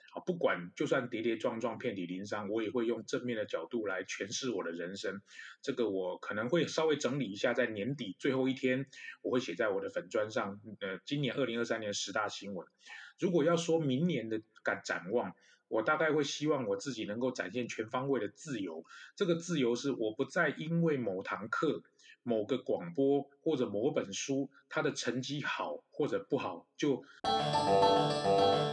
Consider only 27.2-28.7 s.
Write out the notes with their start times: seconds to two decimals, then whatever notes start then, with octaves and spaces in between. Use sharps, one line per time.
27.24 A3 G5
27.40 D3
27.53 D4 A5
27.67 G2
27.82 A3 A5
27.96 D3
28.10 D4
28.25 G2
28.38 A3 G5
28.53 D3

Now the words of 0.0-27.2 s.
啊，不管就算跌跌撞撞、遍体鳞伤，我也会用正面的角度来诠释我的人生。这个我可能会稍微整理一下，在年底最后一天，我会写在我的粉专上。呃，今年二零二三年十大新闻。如果要说明年的感展望，我大概会希望我自己能够展现全方位的自由。这个自由是我不再因为某堂课、某个广播或者某本书，它的成绩好或者不好，就